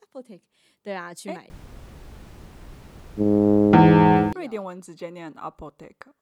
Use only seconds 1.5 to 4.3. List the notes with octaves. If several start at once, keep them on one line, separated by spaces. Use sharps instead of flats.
G#2
E2